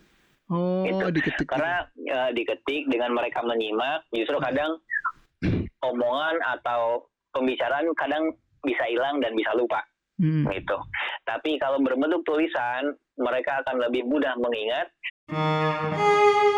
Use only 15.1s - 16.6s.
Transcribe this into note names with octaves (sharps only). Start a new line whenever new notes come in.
D#3
G#4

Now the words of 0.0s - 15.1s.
Oh, Gitu. diketik. Karena eh, diketik dengan mereka menyimak, justru kadang omongan atau pembicaraan kadang bisa hilang dan bisa lupa Hmm. gitu. Tapi kalau berbentuk tulisan, mereka akan lebih mudah mengingat.